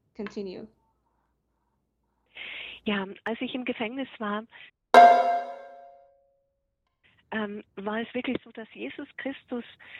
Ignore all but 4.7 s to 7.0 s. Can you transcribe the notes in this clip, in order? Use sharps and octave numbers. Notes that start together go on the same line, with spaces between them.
C5 C#5 F5